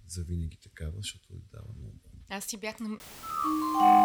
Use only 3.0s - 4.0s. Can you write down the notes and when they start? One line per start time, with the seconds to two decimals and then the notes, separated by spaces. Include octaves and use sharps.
3.23 E6
3.30 D#6
3.37 D6
3.44 D#4 C#6
3.62 C6
3.75 G5
3.80 G#3 F#5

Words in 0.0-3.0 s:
завинаги такава, защото е дава много. Аз си бях нам-